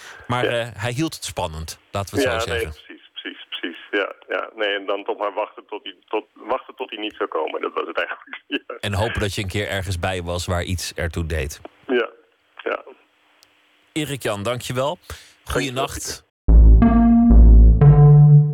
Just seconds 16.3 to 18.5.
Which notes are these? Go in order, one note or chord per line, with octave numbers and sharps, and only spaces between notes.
A1
A#3
A1
D3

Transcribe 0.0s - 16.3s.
Maar ja. uh, hij hield het spannend, laten we het ja, zo zeggen. Nee, precies, precies, precies. Ja, ja. Nee, en dan toch maar wachten tot hij, tot, wachten tot hij niet zou komen. Dat was het eigenlijk. Ja. En hopen dat je een keer ergens bij was waar iets ertoe deed. Ja, ja. Erik Jan, dankjewel. Goeienacht.